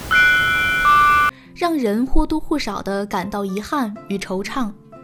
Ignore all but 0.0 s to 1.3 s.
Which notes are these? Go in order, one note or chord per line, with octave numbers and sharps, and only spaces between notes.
E6 F#6 C7 D7
D6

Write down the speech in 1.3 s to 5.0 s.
让人或多或少地感到遗憾与惆怅。